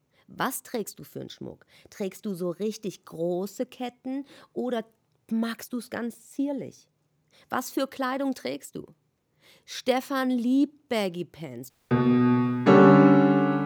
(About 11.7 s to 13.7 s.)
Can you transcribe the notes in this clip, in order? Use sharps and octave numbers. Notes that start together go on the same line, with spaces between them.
B2
D3 G3 C#4 A4